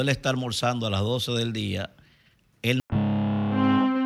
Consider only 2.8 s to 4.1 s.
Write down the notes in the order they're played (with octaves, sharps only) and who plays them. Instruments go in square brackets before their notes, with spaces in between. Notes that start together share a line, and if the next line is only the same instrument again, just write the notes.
[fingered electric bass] G#2 C#3 G#3
[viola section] C4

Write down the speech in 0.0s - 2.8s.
él está almorzando a las 12 del día, él